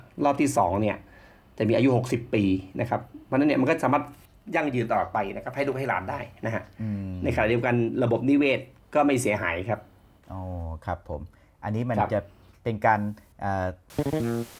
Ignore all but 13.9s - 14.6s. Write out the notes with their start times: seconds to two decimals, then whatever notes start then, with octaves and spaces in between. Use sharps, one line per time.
13.99 D3
14.06 C#3
14.13 D#3
14.20 A#2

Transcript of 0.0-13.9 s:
รอบที่2เนี่ย จะมีอายุ 60 ปี นะครับเพราะฉะนั้นเนี่ยมันก็สามารถยั่งยืนตลอดไปนะครับ ให้ลูกให้หลานได้นะฮะอืมในขณะเดียวกันระบบนิเวศก็ไม่เสียหายครับอ๋อครับผมอันนี้มันครับจะเป็นการเอ่อ